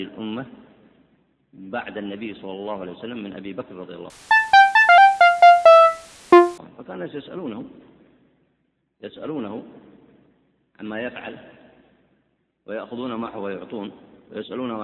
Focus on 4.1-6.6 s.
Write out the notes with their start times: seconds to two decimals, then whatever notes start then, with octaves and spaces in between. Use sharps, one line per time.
4.31 A5
4.53 G5
4.75 A5
4.89 F5
4.98 G5
5.21 F5
5.42 F5
5.65 E5
6.32 F4